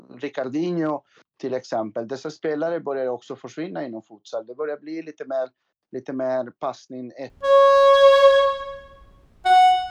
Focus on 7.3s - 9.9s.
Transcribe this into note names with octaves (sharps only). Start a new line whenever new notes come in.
C#5
F#5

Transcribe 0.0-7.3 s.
Ricardinho till exempel. Dessa spelare börjar också försvinna inom futsal. Det börjar bli lite mer, lite mer passning